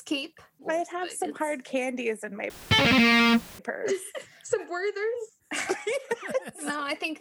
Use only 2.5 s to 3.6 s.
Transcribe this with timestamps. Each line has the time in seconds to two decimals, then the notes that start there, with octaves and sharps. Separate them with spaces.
2.72 A4
2.79 C#4
2.85 A#3
2.92 C4
2.99 A#3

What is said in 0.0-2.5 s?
keep. I'd have some It's- hard candies in my